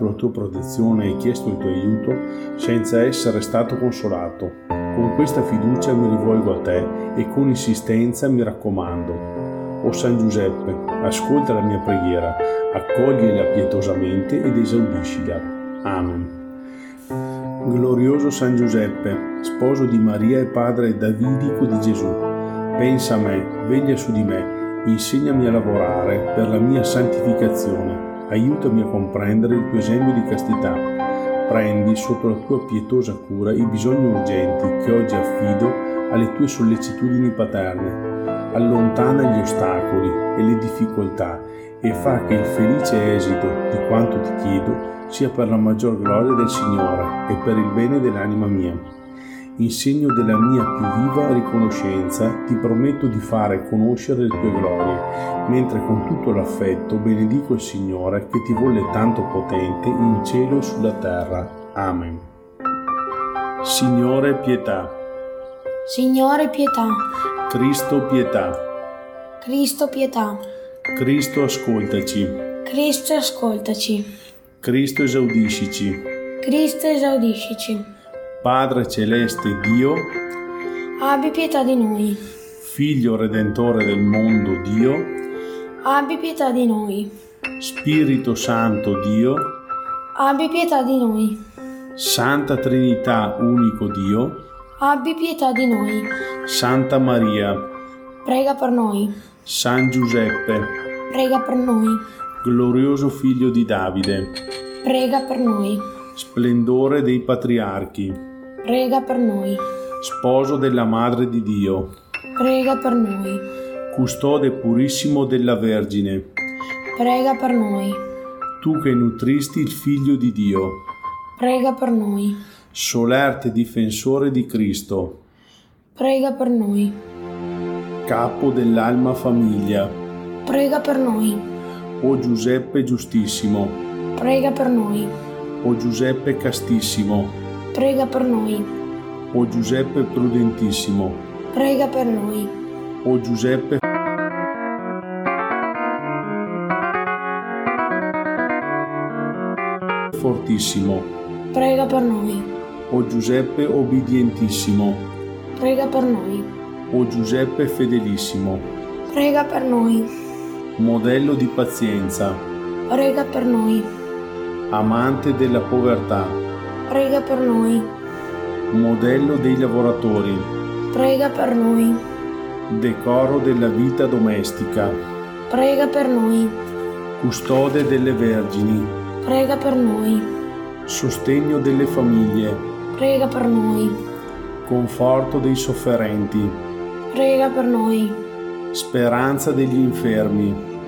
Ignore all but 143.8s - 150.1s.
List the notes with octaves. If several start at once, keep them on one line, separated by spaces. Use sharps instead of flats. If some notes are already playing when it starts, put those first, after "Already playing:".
F3 D#4
E4
F3 D#4
D#4
C#4 E4
A#3
F#3
F#3
C#4 F4 G4
G4 A4
A#3 E4 F#4
E4
B3 D#4 F4
D3
G#3
F3
F#3 E4 F#4
F4 G4
F#3 F#4 G#4
F#4 G#4
C#4
A#3
B3 F4 G4
E4 F#4
F#3 E4
D#4
F#3 D#4
D#4
B3 E4
D#4 F4
D3 E4 F#4
D3
A#3
F#3
F#3 F4 G4
F#3
G#4 A#4